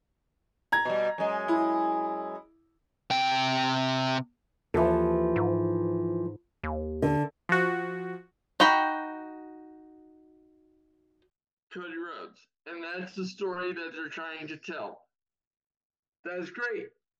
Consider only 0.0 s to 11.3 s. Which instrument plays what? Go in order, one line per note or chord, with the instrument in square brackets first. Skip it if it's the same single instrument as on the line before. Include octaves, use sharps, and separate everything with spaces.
[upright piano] A#5 G#6
[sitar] B2 G3
F#2 G#3
[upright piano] E4
[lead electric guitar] C3 G5
[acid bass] D#2 [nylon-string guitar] E3 F3 A4
[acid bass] G#2
D#2
[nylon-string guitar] D3
[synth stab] F3 F#4
[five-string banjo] D#4 F#4 G5 B5